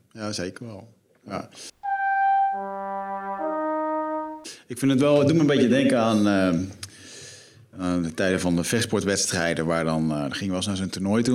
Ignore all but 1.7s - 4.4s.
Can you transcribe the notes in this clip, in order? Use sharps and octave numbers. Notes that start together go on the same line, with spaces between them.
G5
G3
D#4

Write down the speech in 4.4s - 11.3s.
Ik vind het wel, het doet me een beetje denken aan uh, de tijden van de vechtsportwedstrijden, waar dan, uh, er ging wel eens naar zo'n toernooi toe.